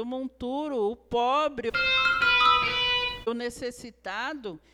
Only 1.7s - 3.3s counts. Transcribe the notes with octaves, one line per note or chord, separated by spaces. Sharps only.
C5 F6
E6
F6
E6
B4 F6
D#6
E6
A#4
B4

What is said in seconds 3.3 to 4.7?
o necessitado,